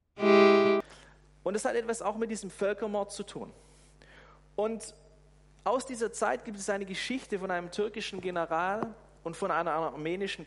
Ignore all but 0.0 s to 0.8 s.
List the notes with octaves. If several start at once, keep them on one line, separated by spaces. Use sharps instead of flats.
G#3 E4 G4